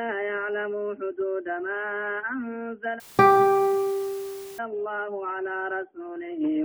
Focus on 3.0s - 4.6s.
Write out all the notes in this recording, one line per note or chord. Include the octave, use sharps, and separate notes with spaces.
G4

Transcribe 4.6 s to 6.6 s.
الله على رسوله